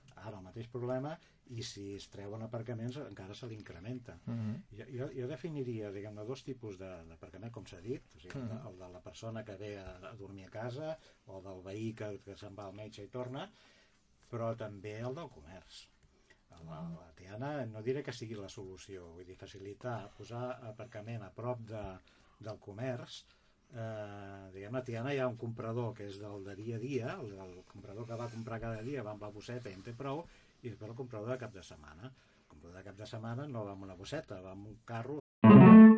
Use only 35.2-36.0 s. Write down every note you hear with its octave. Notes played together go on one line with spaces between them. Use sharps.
A2
G#3
C3
F#3
A3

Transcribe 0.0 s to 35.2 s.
ara el mateix problema i si es treuen aparcaments encara se l'incrementa. Mhm. jo, jo, jo definiria diguem-ne dos tipus de- d'aparcament com s'ha dit o sigui, el, de, el de la persona que ve a, a dormir a casa o del veí que, que se'n va al metge i torna però també el del comerç. La, la Tiana no diré que sigui la solució vull dir, facilitar, posar aparcament a prop de, del comerç. Eh, diguem a Tiana hi ha un comprador que és del de dia a dia el, el comprador que va comprar cada dia va amb la bosseta i en té prou i després el comprador de cap de setmana el comprador de cap de setmana no va amb una bosseta va amb un carro